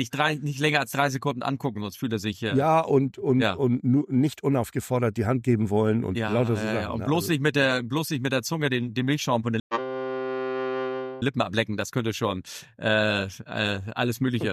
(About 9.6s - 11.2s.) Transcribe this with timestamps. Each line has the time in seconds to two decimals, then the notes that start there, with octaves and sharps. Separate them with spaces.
9.72 A#2
9.77 C3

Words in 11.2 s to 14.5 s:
Lippen ablecken, das könnte schon äh, äh, alles Mögliche.